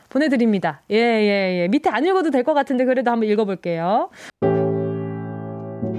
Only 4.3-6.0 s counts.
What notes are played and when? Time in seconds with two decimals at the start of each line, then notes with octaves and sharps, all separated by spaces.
4.42 A2 E3 A3 C#4 G4
5.82 A2 F#3